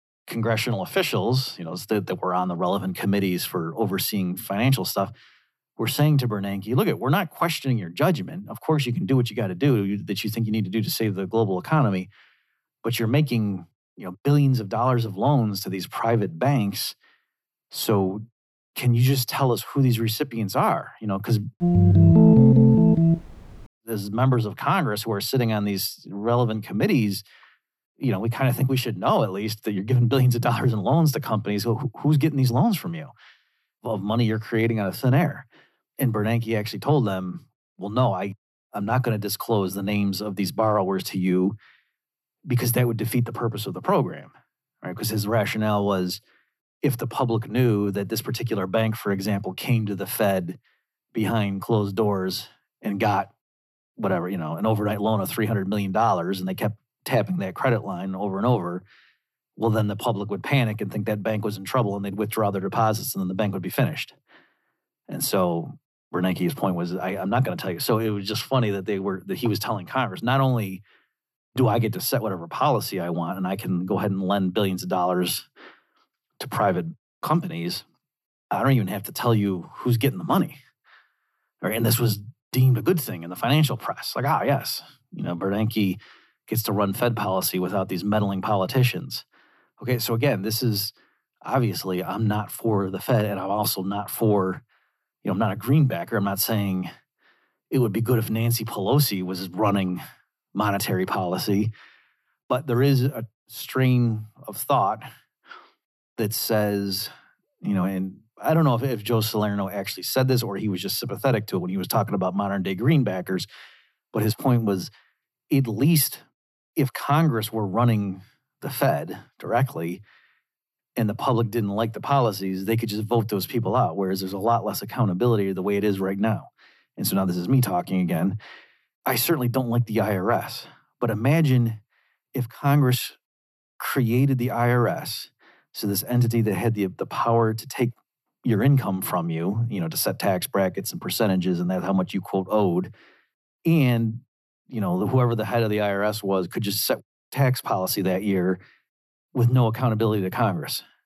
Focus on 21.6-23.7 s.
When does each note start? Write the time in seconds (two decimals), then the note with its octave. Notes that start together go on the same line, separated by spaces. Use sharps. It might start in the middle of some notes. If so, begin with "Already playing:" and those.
Already playing: F3
21.75 G2
21.95 E3
22.16 A3
22.37 C3
22.56 A3
22.77 E3
22.97 E3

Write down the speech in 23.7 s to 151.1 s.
as members of Congress who are sitting on these relevant committees, you know, we kind of think we should know at least that you're giving billions of dollars in loans to companies. Who, who's getting these loans from you? Of money you're creating out of thin air. And Bernanke actually told them, well, no, I, I'm not going to disclose the names of these borrowers to you. because that would defeat the purpose of the program, right? Because his rationale was if the public knew that this particular bank, for example, came to the Fed behind closed doors and got whatever, you know, an overnight loan of $300 million and they kept tapping that credit line over and over, well, then the public would panic and think that bank was in trouble and they'd withdraw their deposits and then the bank would be finished. And so Bernanke's point was, I, am not going to tell you. So it was just funny that they were that he was telling Congress not only do I get to set whatever policy I want and I can go ahead and lend billions of dollars to private companies, I don't even have to tell you who's getting the money. Right? And this was deemed a good thing in the financial press. Like, ah, yes, you know, Bernanke gets to run Fed policy without these meddling politicians. Okay, so again, this is obviously I'm not for the Fed, and I'm also not for, you know, I'm not a greenbacker. I'm not saying it would be good if Nancy Pelosi was running monetary policy, but there is a strain of thought that says, you know, and I don't know if, if Joe Salerno actually said this or he was just sympathetic to it when he was talking about modern day greenbackers, but his point was at least if Congress were running the Fed directly and the public didn't like the policies, they could just vote those people out. Whereas there's a lot less accountability the way it is right now. And so now this is me talking again. I certainly don't like the IRS, but imagine if Congress created the IRS so this entity that had the, the power to take your income from you, you know, to set tax brackets and percentages and that's how much you quote owed. And, you know, whoever the head of the IRS was could just set tax policy that year with no accountability to Congress.